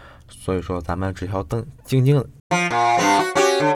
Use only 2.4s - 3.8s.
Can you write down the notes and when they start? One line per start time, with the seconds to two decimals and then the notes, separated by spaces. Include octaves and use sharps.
2.51 F3
2.71 A#2
2.97 G2 B3 C4
3.19 F#4
3.35 C#4 F#4 G4
3.60 D3